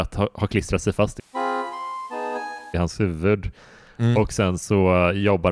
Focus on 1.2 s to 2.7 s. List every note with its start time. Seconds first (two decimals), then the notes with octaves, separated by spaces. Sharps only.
1.34 C4 F4 G#4 B5
1.72 C6
2.10 B3 D#4 G#4 A5
2.35 G#5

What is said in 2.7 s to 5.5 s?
i hans huvud. Mm. Och sen så jobbar